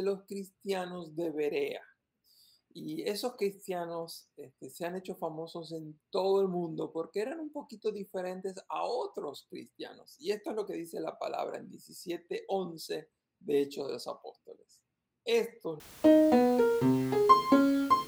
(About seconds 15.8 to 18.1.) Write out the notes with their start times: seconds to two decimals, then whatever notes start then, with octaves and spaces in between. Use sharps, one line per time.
16.04 D#4
16.32 B3
16.58 A#4
16.81 C3
17.12 G#4
17.29 C6
17.52 C#4
17.90 C6